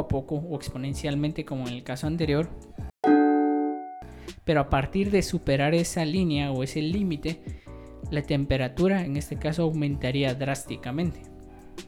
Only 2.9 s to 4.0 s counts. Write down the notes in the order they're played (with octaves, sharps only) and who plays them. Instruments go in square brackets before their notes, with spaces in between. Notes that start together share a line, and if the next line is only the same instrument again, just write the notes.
[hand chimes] D4 F#4 A4 F#5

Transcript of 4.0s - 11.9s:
Pero a partir de superar esa línea o ese límite, la temperatura en este caso aumentaría drásticamente.